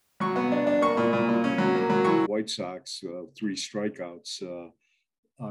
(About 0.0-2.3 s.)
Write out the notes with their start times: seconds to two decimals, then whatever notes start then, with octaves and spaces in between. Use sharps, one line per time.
0.20 F#3 C#6
0.36 B3
0.52 D4
0.67 D4
0.81 A#3 C#6
0.97 A#2
1.13 A#2
1.29 A#2
1.44 C#4
1.58 F#3
1.75 A#3
1.90 F#3
2.04 E3 C#6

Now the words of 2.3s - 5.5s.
White Sox, uh, three strikeouts. Uh, uh